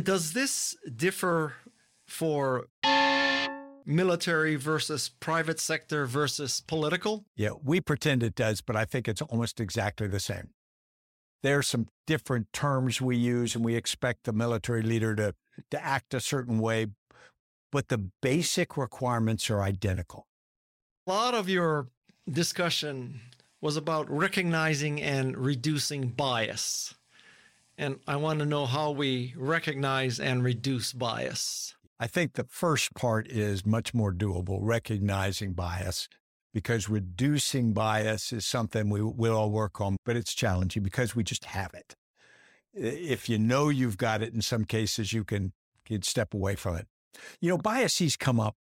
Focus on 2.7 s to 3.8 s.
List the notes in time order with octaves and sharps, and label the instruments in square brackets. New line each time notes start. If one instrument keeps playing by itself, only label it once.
[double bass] C#4 [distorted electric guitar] F4 G#4 [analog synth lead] A5